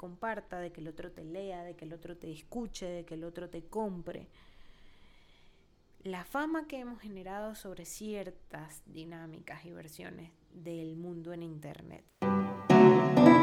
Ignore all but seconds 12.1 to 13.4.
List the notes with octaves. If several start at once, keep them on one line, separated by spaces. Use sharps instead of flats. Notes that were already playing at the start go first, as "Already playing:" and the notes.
G2
D3 F#3 A3
E2 D4
E4